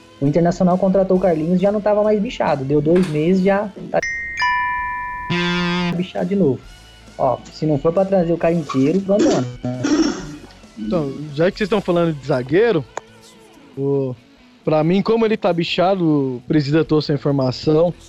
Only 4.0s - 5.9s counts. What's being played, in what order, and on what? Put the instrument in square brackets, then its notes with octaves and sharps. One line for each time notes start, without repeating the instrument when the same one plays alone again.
[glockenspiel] A#6 C7
B5 A6 D7
[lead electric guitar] F3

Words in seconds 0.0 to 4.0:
O Internacional contratou o Carlinhos já não tava mais bichado, deu dois meses já tá